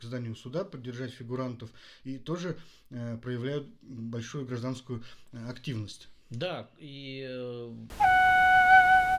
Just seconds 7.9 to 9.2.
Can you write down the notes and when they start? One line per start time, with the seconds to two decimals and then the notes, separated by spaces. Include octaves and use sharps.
8.00 G#5
8.04 F#5